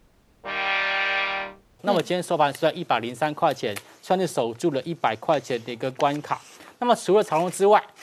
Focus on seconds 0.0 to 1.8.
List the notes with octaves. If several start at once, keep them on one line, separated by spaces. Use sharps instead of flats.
A#2 D#3 G3